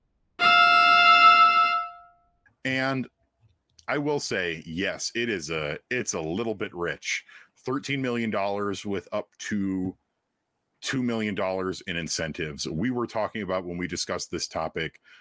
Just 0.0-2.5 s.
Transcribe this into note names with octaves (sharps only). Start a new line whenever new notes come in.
F5 E6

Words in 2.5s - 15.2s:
And I will say, yes, it is a it's a little bit rich. $13 million with up to $2 million in incentives. We were talking about when we discussed this topic